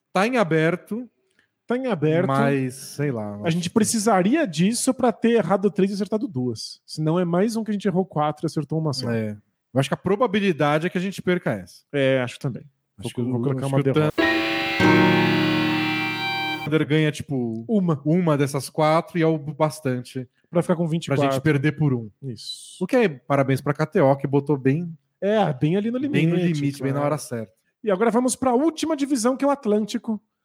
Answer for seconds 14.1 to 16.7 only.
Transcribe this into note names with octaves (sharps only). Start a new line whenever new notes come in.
E4 G4 C#5 A#6
A#2 D#3 F#3 D#4 G#5